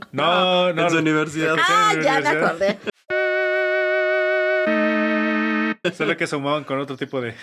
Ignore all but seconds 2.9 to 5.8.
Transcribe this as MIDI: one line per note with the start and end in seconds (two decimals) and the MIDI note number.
3.10 4.65 66
3.10 5.36 75
4.67 5.72 57
4.67 5.72 63